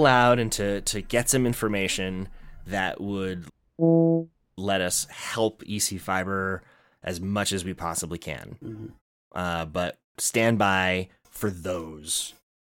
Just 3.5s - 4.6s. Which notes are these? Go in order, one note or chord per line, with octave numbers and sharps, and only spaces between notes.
E3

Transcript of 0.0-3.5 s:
loud and to to get some information that would